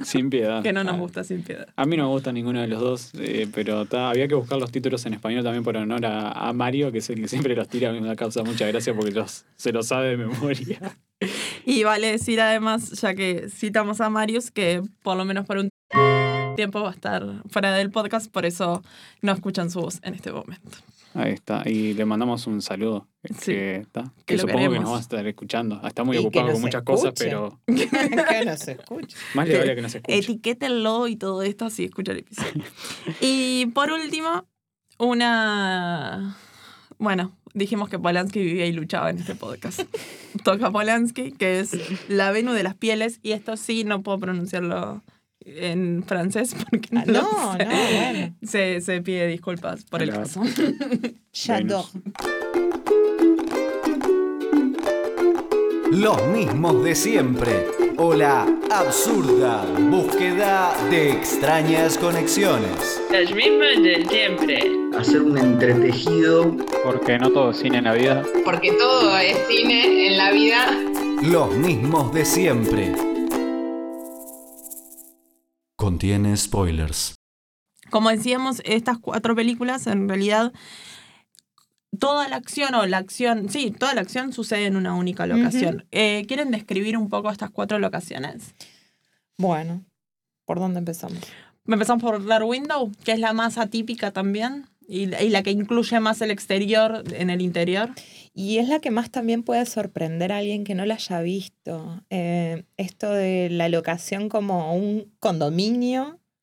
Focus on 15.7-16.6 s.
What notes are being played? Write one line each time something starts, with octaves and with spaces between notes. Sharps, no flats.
C3 G#4 F5 C6 C#6 A#6